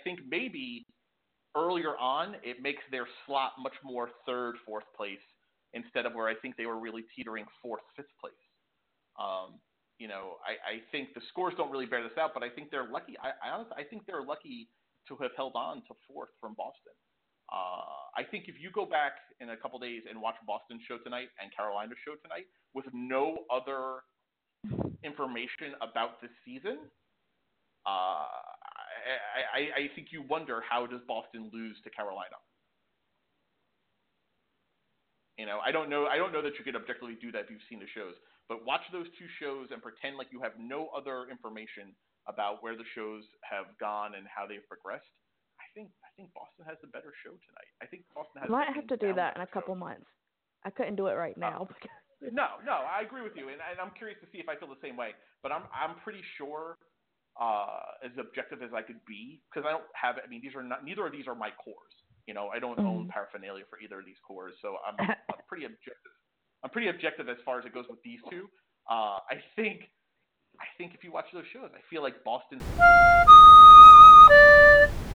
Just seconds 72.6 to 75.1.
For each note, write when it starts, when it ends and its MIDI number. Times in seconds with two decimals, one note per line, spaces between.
72.79 73.22 77
73.27 74.27 87
74.29 74.83 74